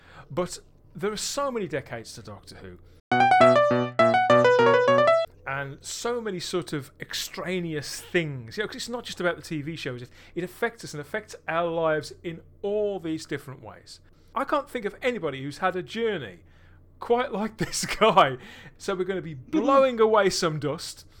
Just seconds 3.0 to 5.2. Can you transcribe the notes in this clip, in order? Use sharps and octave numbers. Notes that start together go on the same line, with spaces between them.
B2 F#5
G5
F#5
B2 E5
D5
B2
A#2 E5
F#5
B2 D5
B4
B2 A#4
C#5
B4
B2 C#5
D5
E5